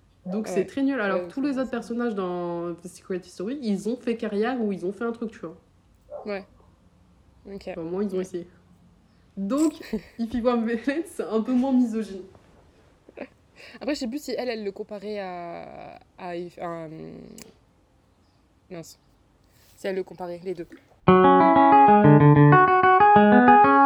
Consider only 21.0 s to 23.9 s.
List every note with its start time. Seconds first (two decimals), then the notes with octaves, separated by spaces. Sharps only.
21.08 F#3
21.24 C#4
21.40 E4
21.56 C#4
21.72 G#4
21.88 G#3
22.04 D3
22.20 D3
22.36 D3
22.52 F#4
22.68 F#4
22.83 F#4
23.00 G#4
23.16 G#3
23.32 B3
23.48 G#4
23.64 C#4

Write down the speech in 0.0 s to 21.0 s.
Donc Ouais. c'est très nul. Alors Ouais, tous les autres personnages dans The Secret Story, ils ont fait carrière ou ils ont fait un truc, tu vois. Ok. Enfin, au moins ils ont Ouais. essayé. Donc, If You Were c'est un peu moins misogyne. Après, je sais plus si elle, elle le comparait à. à, à, hum, mince. Si elle le comparait, les deux.